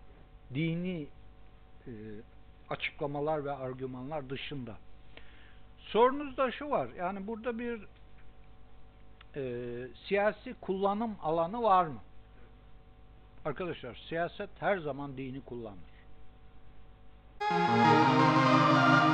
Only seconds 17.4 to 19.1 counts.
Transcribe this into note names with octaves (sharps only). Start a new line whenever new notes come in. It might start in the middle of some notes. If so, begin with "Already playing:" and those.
Already playing: G#4
F3
A#2
D#3 A#4
C3
D#3 C5
C3
D#5
D#3 D5
C3
F5
D#3
D5